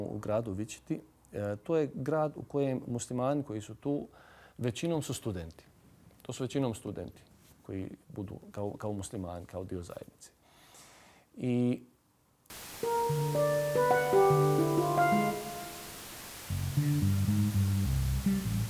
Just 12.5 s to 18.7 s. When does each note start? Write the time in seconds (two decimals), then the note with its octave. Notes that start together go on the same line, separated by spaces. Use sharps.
12.83 A#4
13.09 D3
13.35 D5
13.75 B4
13.91 F#5
14.13 G4
14.30 D3
14.58 E4
14.78 F4
14.98 F5
15.12 G#3
16.50 F#1
16.77 D3
17.02 G2
17.27 G#2
17.54 G2
17.85 C2
18.26 G3
18.45 A1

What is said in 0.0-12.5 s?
u gradu Vičiti, e, eh, to je grad u kojem muslimani koji su tu, većinom su studenti. To su većinom studenti koji budu kao, kao muslimani, kao dio zajednice. I